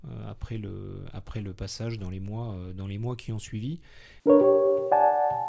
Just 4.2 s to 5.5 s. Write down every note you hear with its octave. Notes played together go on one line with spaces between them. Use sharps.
D4 A#4 B4 C#5
G4 C#5
D5 F#5 G#5 A5